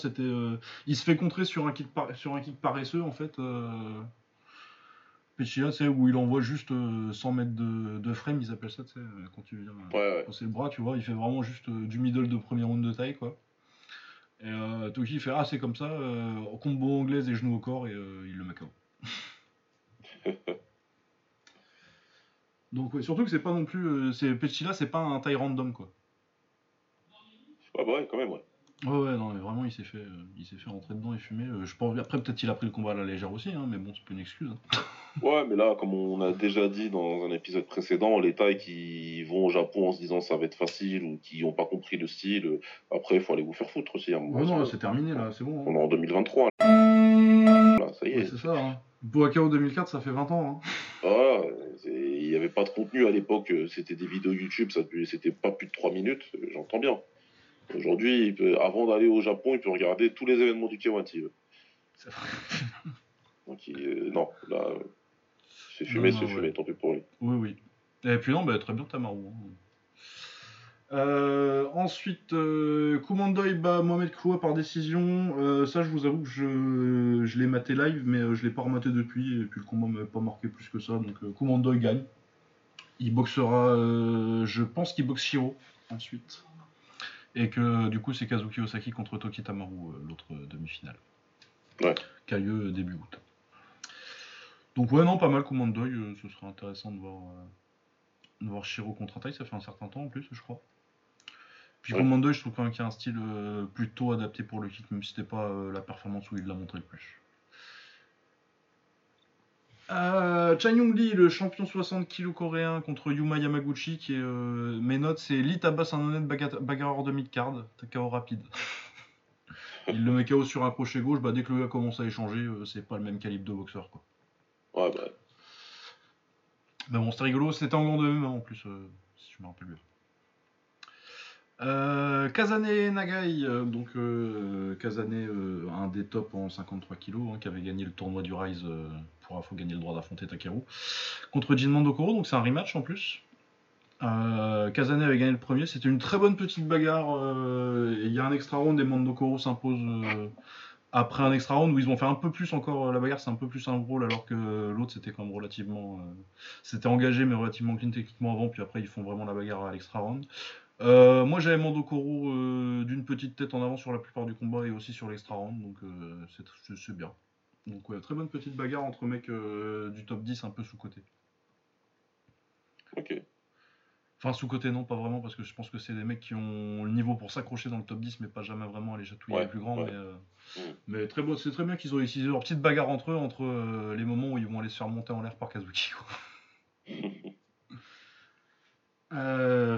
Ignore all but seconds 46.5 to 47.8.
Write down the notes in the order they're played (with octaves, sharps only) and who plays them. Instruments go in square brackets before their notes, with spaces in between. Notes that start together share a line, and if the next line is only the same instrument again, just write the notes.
[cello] A3 [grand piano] E5
[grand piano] E5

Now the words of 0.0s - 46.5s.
c'était. il se fait contrer sur un kick, sur un kick paresseux, en fait. Pechia, c'est où il envoie juste 100 euh, mètres de, frame, ils appellent ça, tu sais, euh, quand tu viens ouais, c'est le bras, tu vois, il fait vraiment juste euh, du middle de premier round de taille, quoi. Et Toki fait ah c'est comme ça, combo anglaise et genoux au corps et il le met KO. Donc ouais, surtout que c'est pas non plus, c'est Pechila, c'est pas un taille random quoi. Ah bah ouais, quand même ouais. Ouais, ouais, non, mais vraiment, il s'est fait, euh, il s'est fait rentrer dedans et fumer. Euh, je pense, après, peut-être qu'il a pris le combat à la légère aussi, hein, mais bon, c'est pas une excuse. Hein. ouais, mais là, comme on a déjà dit dans un épisode précédent, les tailles qui vont au Japon en se disant ça va être facile ou qui n'ont pas compris le style, euh, après, il faut aller vous faire foutre aussi. Hein. Ouais, non, c'est terminé, là, c'est bon. On est en 2023,